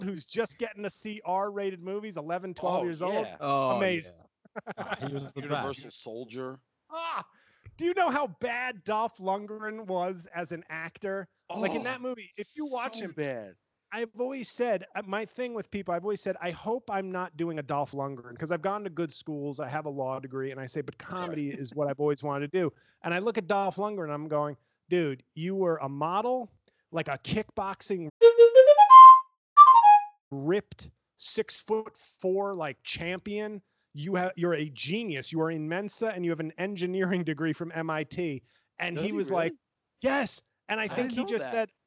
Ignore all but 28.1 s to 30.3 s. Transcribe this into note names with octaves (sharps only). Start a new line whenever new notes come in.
A#4
A#4
C5
D5
G#5
C6
D6
C6
A#5
G#5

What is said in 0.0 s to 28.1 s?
who's just getting to see R rated movies, 11, 12 Oh, years old. Oh, Amazing. Uh, he was the Universal best. Soldier. Ah, do you know how bad Dolph Lundgren was as an actor? like in Oh, that movie, if you watch so him, bad. I've always said uh, my thing with people. I've always said I hope I'm not doing a Dolph Lundgren because I've gone to good schools. I have a law degree, and I say, but comedy is what I've always wanted to do. And I look at Dolph Lundgren, and I'm going, dude, you were a model, like a kickboxing